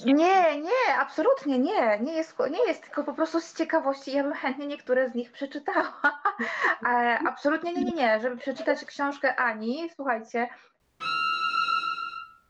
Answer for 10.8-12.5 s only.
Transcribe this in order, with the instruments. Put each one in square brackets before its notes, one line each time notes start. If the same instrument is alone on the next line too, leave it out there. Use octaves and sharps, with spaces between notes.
[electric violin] E6 F6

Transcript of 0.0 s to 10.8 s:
Nie, nie, absolutnie nie. Nie jest, nie jest, tylko po prostu z ciekawości ja bym chętnie niektóre z nich przeczytała. absolutnie nie, nie, nie. Żeby przeczytać książkę Ani, słuchajcie,